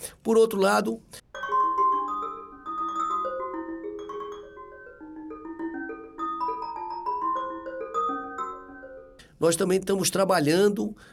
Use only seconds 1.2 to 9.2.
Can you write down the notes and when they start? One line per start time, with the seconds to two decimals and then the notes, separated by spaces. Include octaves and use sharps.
1.34 C#5 D6
1.43 C#6
1.49 G#4 C6
1.60 C#6
1.63 E4
1.78 G4 C6
1.92 D4 C#6
2.08 D4 D#6
2.22 A4 E6
2.37 A4
2.52 C#4
2.66 E4 D#6
2.78 D#6
2.81 E4
2.88 D6
2.96 E4 D#6 E6
3.10 F#4 D#6
3.25 C5
3.39 F#4
3.54 E4
3.68 E4
3.84 G#4
3.99 G#4 D6
4.09 C#6
4.14 G#4
4.20 C#6
4.28 G#4 D6
4.43 C#5
4.57 F#4
4.72 C#5
4.86 B4
5.01 D#4
5.16 D#4
5.30 A4
5.45 E4
5.59 E4
5.74 C#4
5.89 A4
6.04 A4
6.18 E4 D#6
6.33 E4
6.40 B5
6.48 A4
6.62 A4 A#5
6.76 F4 A5
6.90 F4 A#5
7.06 G#4 B5
7.21 E4 C6
7.35 C5 D6
7.50 E4
7.66 C5
7.81 A4
7.94 A#4 D#6
8.09 C#4
8.24 C#4
8.38 F#4 E6
8.53 C#5
8.68 C#4
8.83 C5
8.97 A4